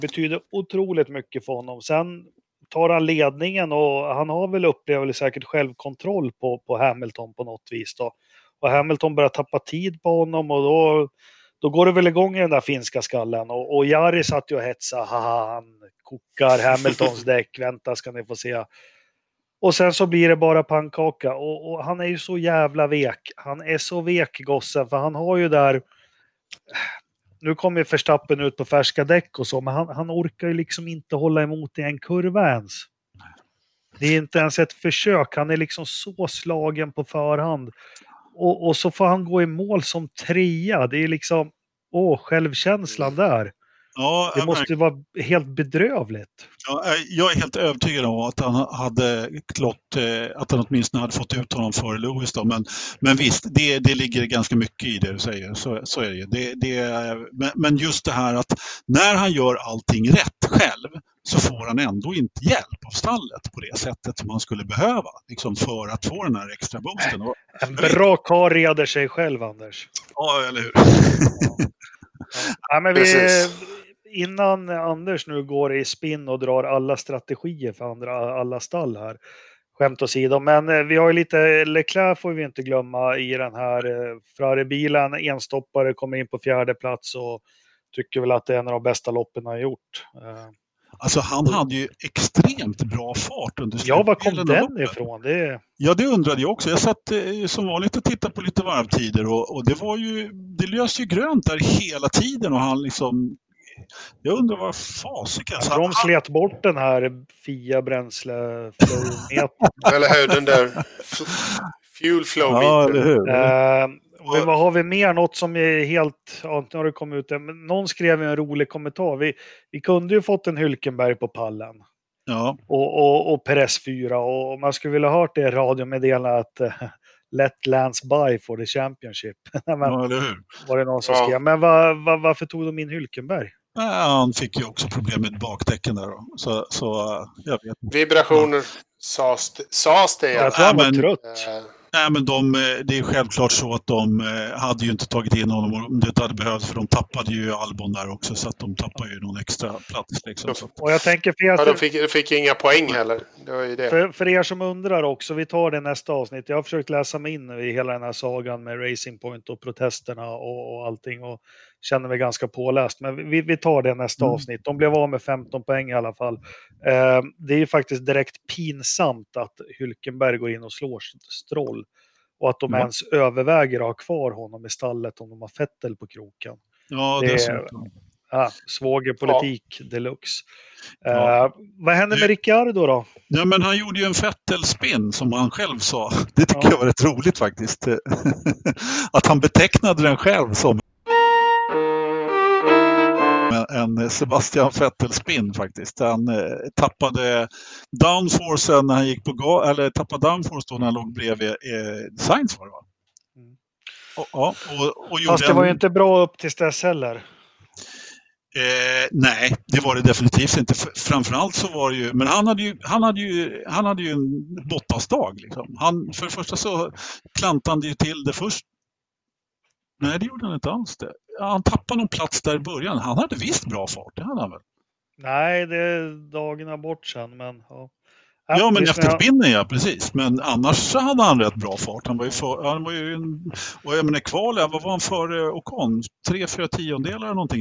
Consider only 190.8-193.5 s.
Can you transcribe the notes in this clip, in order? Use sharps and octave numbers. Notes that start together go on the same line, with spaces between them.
A#4 A#5
D#3
G4
D#3 E4
D3 C5